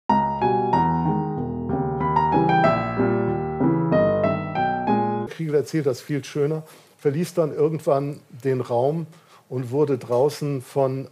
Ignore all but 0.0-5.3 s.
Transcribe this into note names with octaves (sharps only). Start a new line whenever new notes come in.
C#2 A#5
B2 G3 G#5
E2 A#5
D#3 G#3
E1
D#2 C#3
D#2 B5
A#5
C#3 E3 G3 G#5
G5
A#1 E5
A#2 G3
D#2
C#3 E3
G1 D#5
G2 D#3 G3 E5
B1 G5
A#2 G#3 G#5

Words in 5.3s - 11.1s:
Kriegel erzählt das viel schöner, verließ dann irgendwann den Raum und wurde draußen von